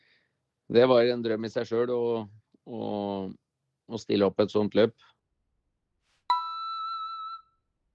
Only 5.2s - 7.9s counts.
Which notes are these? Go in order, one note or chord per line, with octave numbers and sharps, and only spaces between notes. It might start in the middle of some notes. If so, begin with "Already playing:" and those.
B5 E6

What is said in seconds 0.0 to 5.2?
det var en drøm i seg sjøl å, å stille opp et sånt løp.